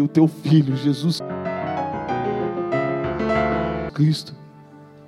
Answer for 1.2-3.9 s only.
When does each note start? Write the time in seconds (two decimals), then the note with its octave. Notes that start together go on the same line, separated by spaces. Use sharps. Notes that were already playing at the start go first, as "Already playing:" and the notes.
Already playing: C#3 F#3 D#5
1.30 F#2
1.45 F#2 E5
1.56 F5
1.62 D#3 F#5
1.77 C#4 G#5
1.93 C#2
2.09 B2 G5
2.24 G#3
2.40 F3
2.57 F3
2.72 C#3 E5
2.88 F3
3.04 D2
3.19 A3
3.29 E5
3.35 D2 F5
3.51 E3